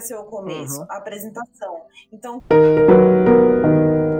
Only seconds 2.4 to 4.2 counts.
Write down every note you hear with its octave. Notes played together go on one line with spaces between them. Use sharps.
D#3 A#4
A#4
F#3 B4
B3 A#4
D#3